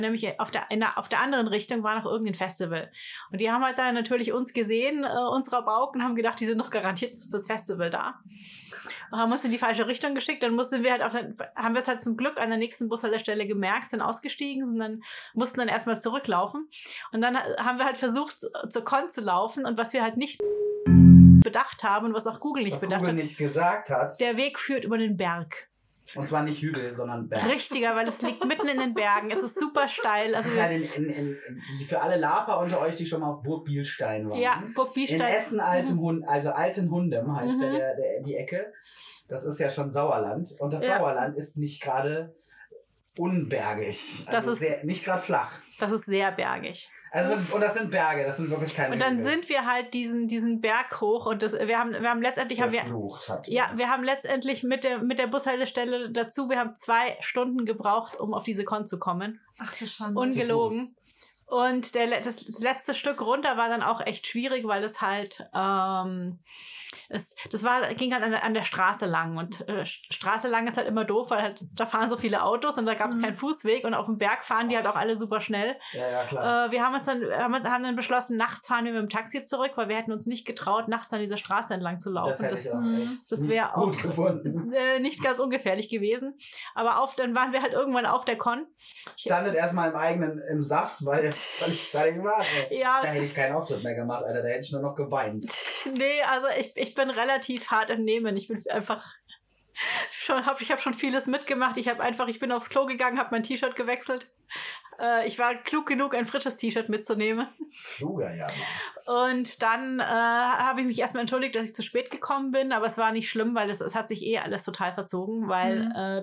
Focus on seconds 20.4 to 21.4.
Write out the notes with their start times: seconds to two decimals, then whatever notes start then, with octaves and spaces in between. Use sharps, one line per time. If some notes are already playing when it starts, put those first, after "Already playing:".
Already playing: G#4
20.86 F2 C3 F3 C4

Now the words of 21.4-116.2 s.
bedacht haben und was auch Google nicht was bedacht Google hat, nicht gesagt hat. der Weg führt über den Berg. Und zwar nicht Hügel, sondern Berg. Richtiger, weil es liegt mitten in den Bergen. Es ist super steil. Das Also ist halt in, in, in, in, für alle Laper unter euch, die schon mal auf Burg Bielstein waren. ja, Burg In Biestein. Essen altem Hund, also alten Hundem heißt Mhm. ja der, der, die Ecke. Das ist ja schon Sauerland. Und das Ja. Sauerland ist nicht gerade unbergig. Das Also ist- sehr, nicht gerade flach. Das ist sehr bergig. Also, und das sind Berge, das sind wirklich keine Und dann Hügel. sind wir halt diesen, diesen Berg hoch und das, wir haben, wir haben letztendlich haben wir, hat. ja, wir haben letztendlich mit der, mit der Bushaltestelle dazu, wir haben zwei Stunden gebraucht, um auf diese Con zu kommen. Ach du Schande. Ungelogen. Und der, das, letzte Stück runter war dann auch echt schwierig, weil es halt, ähm, es, das war, ging halt an der, an der Straße lang und äh, Straße lang ist halt immer doof, weil halt, da fahren so viele Autos und da gab es Mhm. keinen Fußweg und auf dem Berg fahren die halt auch alle super schnell. Ja, ja, klar. Äh, wir haben uns dann, haben, haben dann beschlossen, nachts fahren wir mit dem Taxi zurück, weil wir hätten uns nicht getraut, nachts an dieser Straße entlang zu laufen. das Das, das nicht wär gut auch- gefunden. äh, nicht ganz ungefährlich gewesen. Aber auf, dann waren wir halt irgendwann auf der Con. Standet erstmal im eigenen, im Saft, weil, ich fertig war. ey. Ja, Da hätte ich keinen Auftritt mehr gemacht, Alter. Da hätte ich nur noch geweint. Nee, also ich, ich bin relativ hart im Nehmen. Ich bin einfach schon hab ich habe schon vieles mitgemacht. Ich habe einfach ich bin aufs Klo gegangen, habe mein T-Shirt gewechselt. Äh, ich war klug genug ein frisches T-Shirt mitzunehmen Kluger, ja. Und dann äh, habe ich mich erstmal entschuldigt, dass ich zu spät gekommen bin, aber es war nicht schlimm, weil es, es hat sich eh alles total verzogen, weil Mhm. äh,